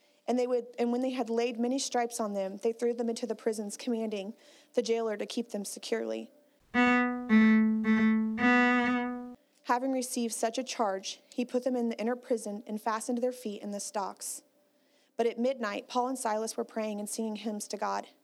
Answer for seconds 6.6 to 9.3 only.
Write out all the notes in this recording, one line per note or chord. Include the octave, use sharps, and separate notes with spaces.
B3
A3
A3
B3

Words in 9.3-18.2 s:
Having received such a charge, he put them in the inner prison and fastened their feet in the stocks. But at midnight, Paul and Silas were praying and singing hymns to God,